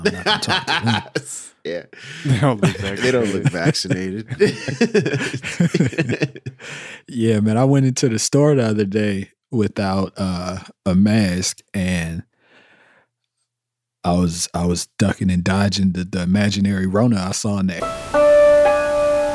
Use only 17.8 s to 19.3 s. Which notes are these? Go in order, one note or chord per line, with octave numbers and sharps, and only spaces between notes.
E5
D4
G#5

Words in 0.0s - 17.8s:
I'm not gonna talk to them. yeah, They don't look that they don't look vaccinated. Yeah, man. I went into the store the other day without uh, a mask and I was I was ducking and dodging the, the imaginary Rona I saw in the